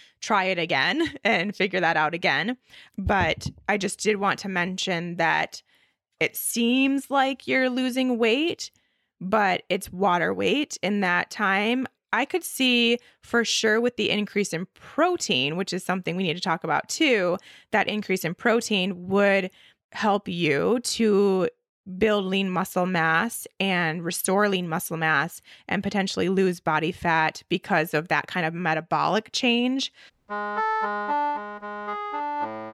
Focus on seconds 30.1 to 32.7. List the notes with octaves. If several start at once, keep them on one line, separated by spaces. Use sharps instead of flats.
G#3
A4
G#3
D4
G#3
G#3
G#4
D4
A2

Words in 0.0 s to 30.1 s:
try it again and figure that out again. But I just did want to mention that it seems like you're losing weight but it's water weight in that time. I could see for sure with the increase in protein, which is something we need to talk about too, that increase in protein would help you to build lean muscle mass and restore lean muscle mass and potentially lose body fat because of that kind of metabolic change